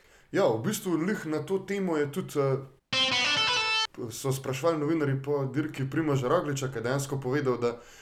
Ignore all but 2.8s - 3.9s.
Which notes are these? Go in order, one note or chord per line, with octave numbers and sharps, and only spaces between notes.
C4
B3
D4
A4
B4
A4